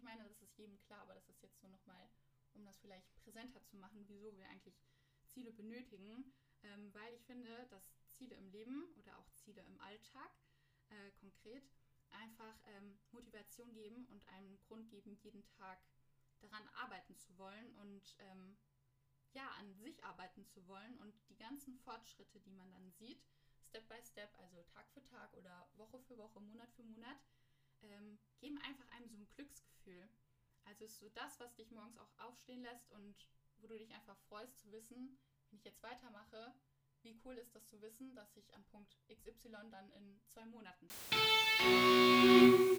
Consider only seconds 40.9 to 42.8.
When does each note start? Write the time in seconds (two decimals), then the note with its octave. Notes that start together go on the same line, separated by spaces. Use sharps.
41.13 A4
41.60 B2 F#4 C#5